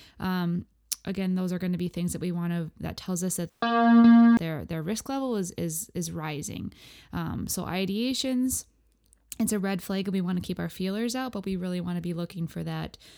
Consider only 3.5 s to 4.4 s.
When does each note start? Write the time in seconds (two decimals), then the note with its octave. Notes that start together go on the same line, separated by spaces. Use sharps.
3.62 A#3
4.04 A#3